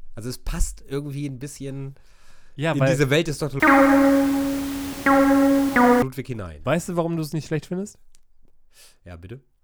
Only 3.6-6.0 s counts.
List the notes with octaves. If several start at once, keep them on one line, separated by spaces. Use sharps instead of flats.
D#4
C#4
C#4
B3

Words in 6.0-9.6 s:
Ludwig hinein. weißt du, warum du es nicht schlecht findest? Ja, bitte.